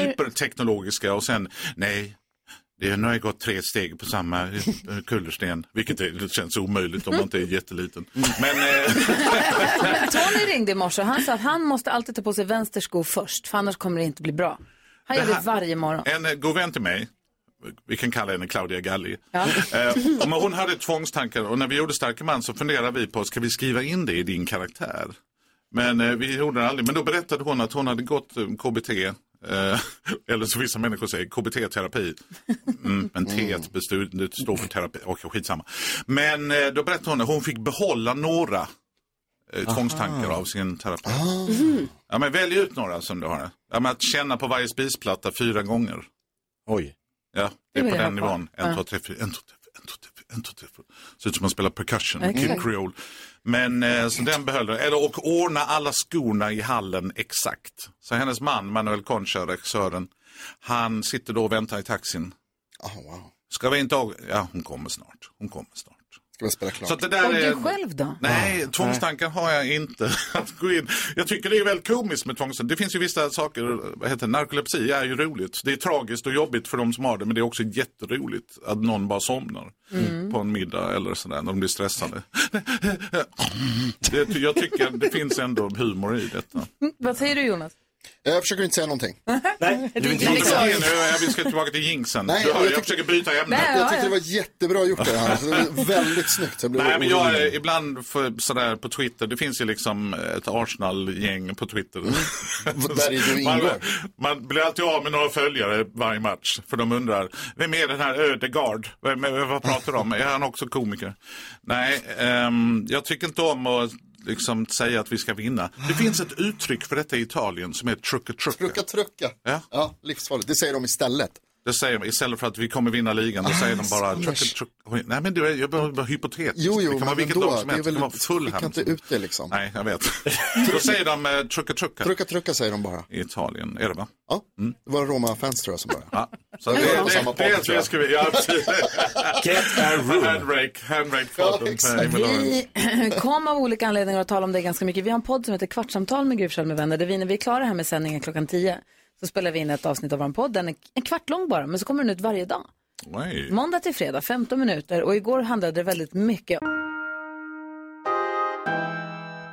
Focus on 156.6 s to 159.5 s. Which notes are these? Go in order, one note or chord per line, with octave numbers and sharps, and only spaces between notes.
D#4 F6
F4 G4 G#4 C5 D#5
E3 G#3 G5 E6